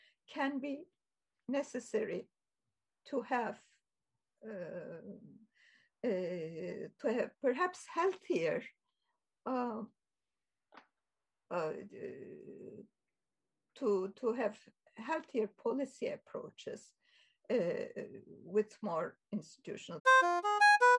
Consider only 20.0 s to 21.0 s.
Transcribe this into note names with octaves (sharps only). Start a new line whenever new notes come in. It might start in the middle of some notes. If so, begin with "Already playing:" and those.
C5
F4
G#4
G#5
B4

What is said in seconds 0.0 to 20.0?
can be necessary to have uh, uh, to have perhaps healthier uh, uh to to have healthier policy approaches uh, with more institutional